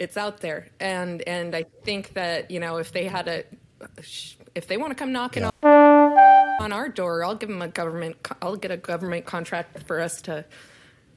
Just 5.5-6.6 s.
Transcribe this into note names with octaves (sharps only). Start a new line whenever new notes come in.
D4
G5